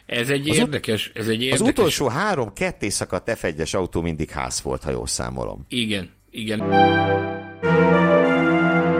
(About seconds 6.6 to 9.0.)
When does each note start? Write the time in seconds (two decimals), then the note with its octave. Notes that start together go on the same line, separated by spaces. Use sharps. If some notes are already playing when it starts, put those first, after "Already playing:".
Already playing: G2 E3
6.71 G5
7.62 F2 E3 A#4
7.92 D5
8.23 F5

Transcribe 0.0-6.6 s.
Ez egy az érdekes, ez egy érdekes. Az utolsó három ketté szakadt f autó mindig ház volt, ha jól számolom. Igen, igen.